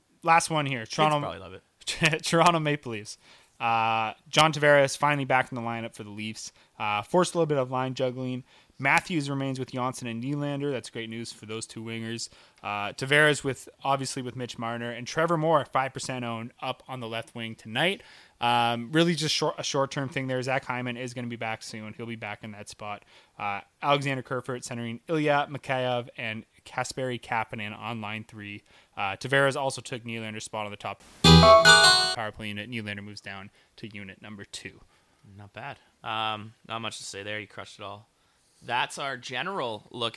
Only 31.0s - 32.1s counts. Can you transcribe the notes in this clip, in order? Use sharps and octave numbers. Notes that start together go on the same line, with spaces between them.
E2 G4 G#4 B4
E5 C#6
G#4 A#4 D6 F#6
F#4 F#5 C6